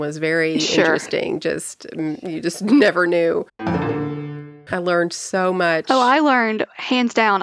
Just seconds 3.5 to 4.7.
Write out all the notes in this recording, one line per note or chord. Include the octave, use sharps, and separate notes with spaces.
A2
F2
D3
A#2
D3